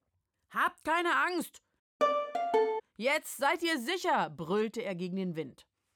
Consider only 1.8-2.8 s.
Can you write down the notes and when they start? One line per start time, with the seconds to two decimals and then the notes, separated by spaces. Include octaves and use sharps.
2.01 D5
2.35 F5
2.54 A4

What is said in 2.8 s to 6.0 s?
Jetzt seid ihr sicher! brüllte er gegen den Wind.